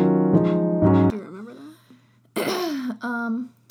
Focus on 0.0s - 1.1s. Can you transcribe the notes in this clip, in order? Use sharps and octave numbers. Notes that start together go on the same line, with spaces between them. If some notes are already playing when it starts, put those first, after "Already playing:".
Already playing: D#3 F#3 C#4 F4
F3 G#3 D#4
G#2 F#3 C#4